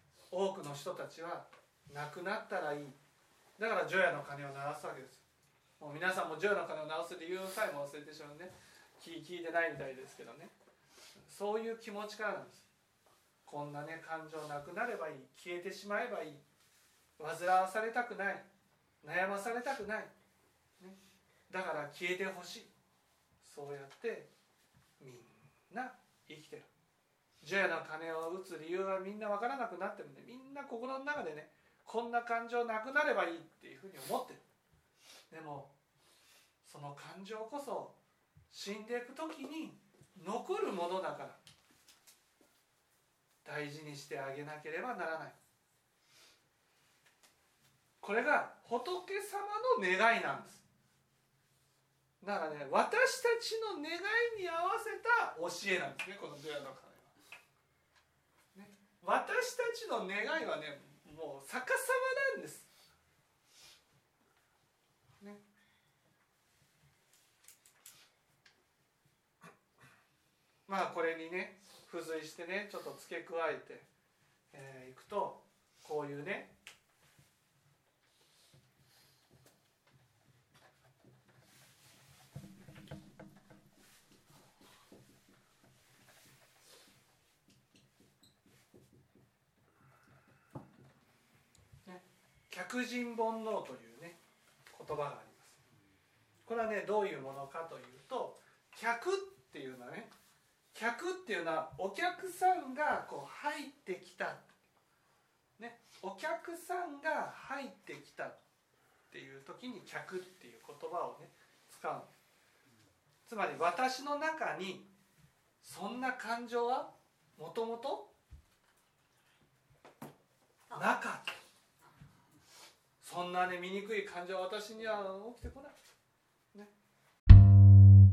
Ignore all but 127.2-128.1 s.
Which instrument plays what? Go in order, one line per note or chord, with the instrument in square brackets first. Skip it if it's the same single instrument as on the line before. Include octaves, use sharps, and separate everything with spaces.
[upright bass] G2